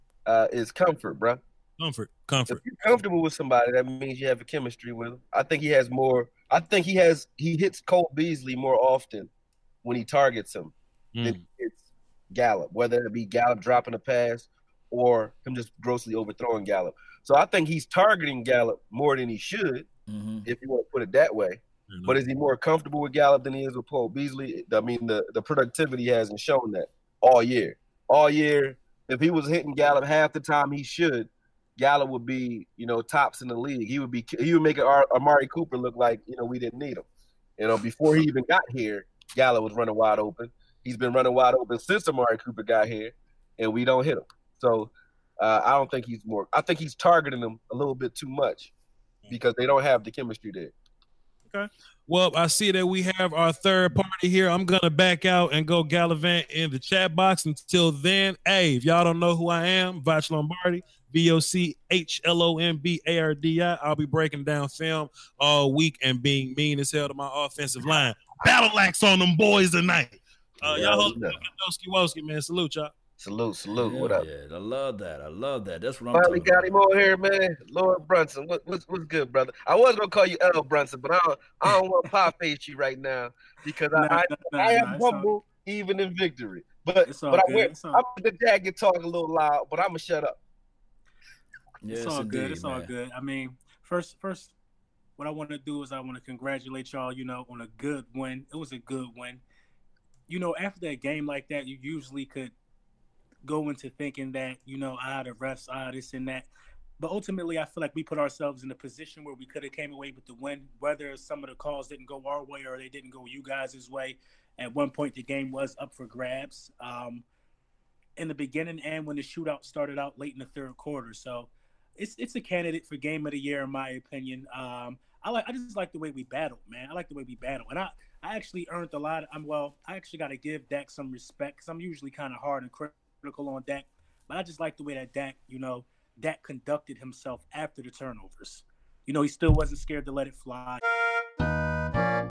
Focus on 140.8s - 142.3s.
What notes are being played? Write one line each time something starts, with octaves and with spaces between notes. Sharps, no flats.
A#4 F5
D#2 D#4 B4
A#1 F3 A#3 C#4 D5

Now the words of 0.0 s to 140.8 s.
uh, is comfort, bro. Comfort, comfort. If you're comfortable with somebody, that means you have a chemistry with him. I think he has more. I think he has. He hits Cole Beasley more often when he targets him than hits Gallup, whether it be Gallup dropping a pass or him just grossly overthrowing Gallup. So I think he's targeting Gallup more than he should, mm-hmm. if you want to put it that way. But is he more comfortable with Gallup than he is with Cole Beasley? I mean, the, the productivity hasn't shown that all year. All year, if he was hitting Gallup half the time he should, Gallup would be, you know, tops in the league. He would be he would make Ar- Amari Cooper look like, you know, we didn't need him. You know, before he even got here, Gallup was running wide open. He's been running wide open since Amari Cooper got here, and we don't hit him. So uh, I don't think he's more. I think he's targeting them a little bit too much because they don't have the chemistry there. Okay. Well, I see that we have our third party here. I'm gonna back out and go gallivant in the chat box. Until then, hey, if y'all don't know who I am, Voch Lombardi, V O C H L O M B A R D I. I'll be breaking down film all week and being mean as hell to my offensive line. Battle axe on them boys tonight. Uh, y'all hold yeah. Woski Woski, man. Salute y'all. Salute, salute. Yeah, what up? Yeah, I love that. I love that. That's what I'm Finally talking got him on here, man. Lord Brunson, what, what's, what's good, brother? I was gonna call you L Brunson, but I don't, I don't want to pop face you right now because I, Nah, I, nah, nah, I am nah, it's all- humble even in victory. But It's all but I good, went, it's all- I'm the dad can talk a little loud, but I'm gonna shut up. it's Yes, all good. indeed, It's all good. I mean, first, first, what I want to do is I want to congratulate y'all. You know, on a good win. It was a good win. You know, after a game like that, you usually could go into thinking that you know, ah, the refs, ah, this and that. But ultimately, I feel like we put ourselves in a position where we could have came away with the win. Whether some of the calls didn't go our way or they didn't go you guys' way. At one point, the game was up for grabs. Um, in the beginning and when the shootout started out late in the third quarter. So it's it's a candidate for game of the year in my opinion. Um, I like I just like the way we battled, man. I like the way we battled, and I I actually earned a lot. I'm well. I actually got to give Dak some respect because I'm usually kind of hard and critical on Dak, but I just like the way that Dak, you know, Dak conducted himself after the turnovers. You know, he still wasn't scared to let it fly.